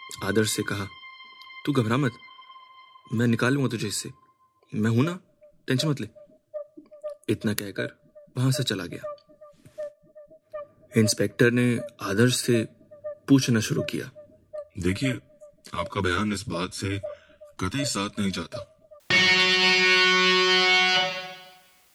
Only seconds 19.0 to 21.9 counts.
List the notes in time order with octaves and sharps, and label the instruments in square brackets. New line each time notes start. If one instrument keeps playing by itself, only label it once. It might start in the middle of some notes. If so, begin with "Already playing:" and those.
[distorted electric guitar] F#4 C#5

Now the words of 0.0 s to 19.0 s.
आदर्श से कहा तू घबरा मत। मैं निकाल लूँगा तुझे इससे। मैं हूँ ना? टेंशन मत ले। इतना कहकर वहाँ से चला गया। इंस्पेक्टर ने आदर्श से पूछना शुरू किया। देखिए, आपका बयान इस बात से कतई साथ नहीं जाता